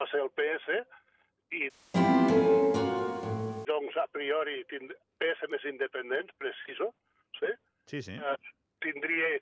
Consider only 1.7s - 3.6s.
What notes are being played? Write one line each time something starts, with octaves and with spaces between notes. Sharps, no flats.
G3 B3 C4 E4 F4 G4
A#3 C4 C#4 A4 G#5
A#3 F4 F#4
A2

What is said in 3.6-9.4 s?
doncs a priori tind... PS més independents, preciso, sí? Sí, sí. Eh, tindria